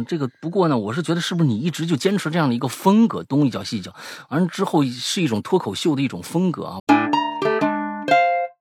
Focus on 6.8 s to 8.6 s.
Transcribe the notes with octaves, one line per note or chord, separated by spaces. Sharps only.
A2 D4 G#5
A#5
A3 G4
G#3 D4
C5 F5